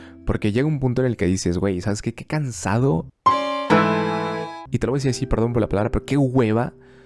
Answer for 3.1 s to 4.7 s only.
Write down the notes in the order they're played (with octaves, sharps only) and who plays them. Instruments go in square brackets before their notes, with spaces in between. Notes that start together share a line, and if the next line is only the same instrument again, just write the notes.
[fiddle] C#4 D5 [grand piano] C6
[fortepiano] G#2 B4 E6 [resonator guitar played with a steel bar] E3 A3 [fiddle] E4 G#5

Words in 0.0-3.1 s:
Porque llega un punto en el que dices, güey, ¿sabes qué? Qué cansado.